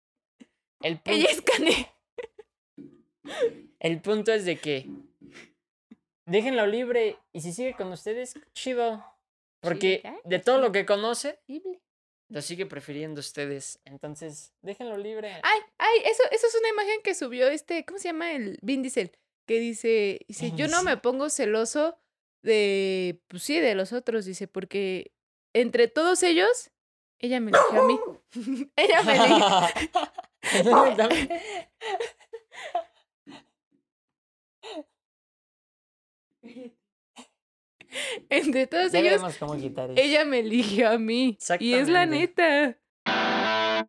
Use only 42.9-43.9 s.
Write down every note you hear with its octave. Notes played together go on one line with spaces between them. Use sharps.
A2 G3 B3
A2 A3 E4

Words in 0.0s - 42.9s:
El punto, Ella es Cane. el punto es de que déjenlo libre y si sigue con ustedes, chido. Porque de todo lo que conoce, lo sigue prefiriendo ustedes. Entonces, déjenlo libre. Ay, ay, eso, eso es una imagen que subió este, ¿cómo se llama? El Vin Diesel, que dice, dice, yo no me pongo celoso de, pues sí, de los otros, dice, porque entre todos ellos, ella me eligió a mí. ella me eligió. No, también. Entre todos ya ellos, cómo ella me eligió a mí. Y es la neta.